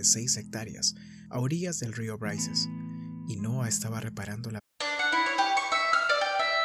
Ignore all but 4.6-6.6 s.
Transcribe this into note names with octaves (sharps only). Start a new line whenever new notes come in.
D4
F#5
E4
C#5
G4
C#6
E5
F6
D5
G5
E5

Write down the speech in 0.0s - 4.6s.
6 hectáreas, a orillas del río Bryces, y Noah estaba reparando la